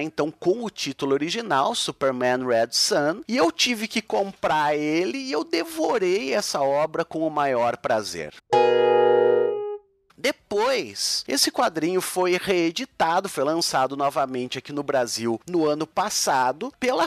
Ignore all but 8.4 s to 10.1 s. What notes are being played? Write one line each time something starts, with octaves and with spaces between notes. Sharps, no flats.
B2 G#4 A#4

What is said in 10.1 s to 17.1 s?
Depois, esse quadrinho foi reeditado, foi lançado novamente aqui no Brasil no ano passado pela